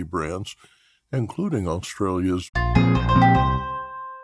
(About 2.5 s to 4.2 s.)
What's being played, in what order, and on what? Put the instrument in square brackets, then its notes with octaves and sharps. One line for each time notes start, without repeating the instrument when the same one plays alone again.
[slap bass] A#1 [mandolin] F4
[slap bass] A#2 F3 C4 [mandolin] G#4
[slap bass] A#1 [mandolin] C5
[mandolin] C5
[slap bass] A#2 F3 C4
[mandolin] G4
[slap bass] C2 [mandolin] C5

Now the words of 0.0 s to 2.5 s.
brands, including Australia's